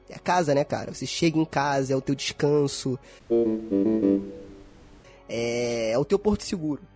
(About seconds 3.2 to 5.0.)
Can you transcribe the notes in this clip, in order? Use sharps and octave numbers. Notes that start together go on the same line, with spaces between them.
A#2
A2
G2
A2
G2